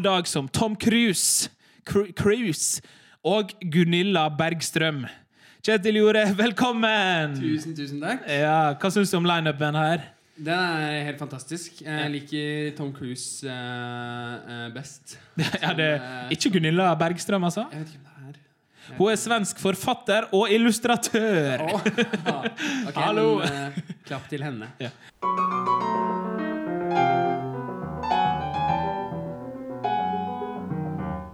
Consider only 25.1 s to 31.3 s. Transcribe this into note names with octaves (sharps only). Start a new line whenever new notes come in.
F#3 B5 C#6
F#3 C#6 D#6
B2 C6 D6
F#3 B5 C#6
A3 A#5 C6
F#3
F#3
A3
D#4
D#4
F3
F3
G#5
C3 F5 G5
F3
C3
C3
B3
F#3
D#2
B3
A5
F#3 F#5 G#5
D#2
D3 G5
D#2 G#5
E2 G5 A5
G3
B2
E2
B2
C4
C4
B2
G#3 F#5 G#5
F#2
G#3
B3
G#3
F#2
D#3
F#2
D#2